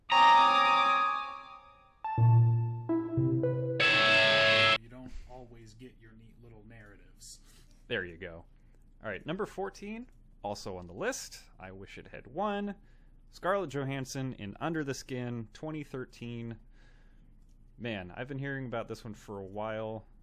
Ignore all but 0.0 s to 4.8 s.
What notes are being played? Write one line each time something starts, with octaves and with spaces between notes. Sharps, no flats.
C4 C#5 G#5 A#5 D6 D#6
A5
A#2
E4
C3
B4
C#5 E5